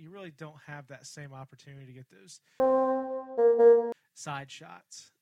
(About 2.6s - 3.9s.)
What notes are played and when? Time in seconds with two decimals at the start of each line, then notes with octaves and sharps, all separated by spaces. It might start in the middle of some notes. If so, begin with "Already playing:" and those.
Already playing: C4
3.38 A#3
3.59 A#3